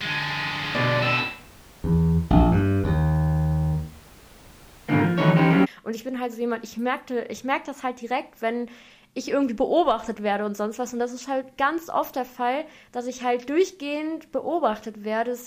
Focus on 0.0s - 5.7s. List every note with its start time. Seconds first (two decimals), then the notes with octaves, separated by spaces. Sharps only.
0.01 D3 G#3
0.75 B2 D5
1.02 A2 D3 E6
1.84 E2
2.30 A#1
2.51 G2
2.84 D#2
4.89 G#2 B2 D3 D#3 A#3
5.01 F3
5.18 D#3 E3 F#3 A3 D#4 C#5
5.35 E3 C#4 D#4 G4 C5
5.50 F#3 G3 A#3 C#4 G4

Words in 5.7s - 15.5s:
Und ich bin halt so jemand, ich merkte, ich merke das halt direkt, wenn ich irgendwie beobachtet werde und sonst was. Und das ist halt ganz oft der Fall, dass ich halt durchgehend beobachtet werde, dass